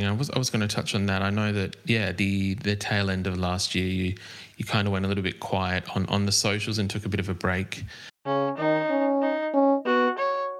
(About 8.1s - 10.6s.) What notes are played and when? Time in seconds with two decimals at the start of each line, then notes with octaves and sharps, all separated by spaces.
8.26 C#3 C#4
8.57 D#3 D#4
8.90 C#4
9.22 D#4
9.54 C#4
9.85 B3 F#4
10.18 C#5